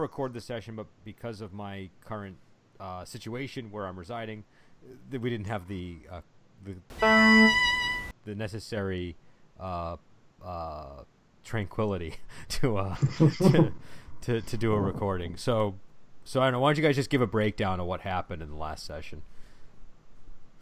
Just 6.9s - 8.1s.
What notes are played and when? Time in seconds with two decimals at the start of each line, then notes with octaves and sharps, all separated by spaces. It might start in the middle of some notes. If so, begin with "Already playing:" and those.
7.02 A3 B5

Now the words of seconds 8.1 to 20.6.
the necessary uh, uh, tranquility to, to, to, to do a recording. So so I don't know. Why don't you guys just give a breakdown of what happened in the last session?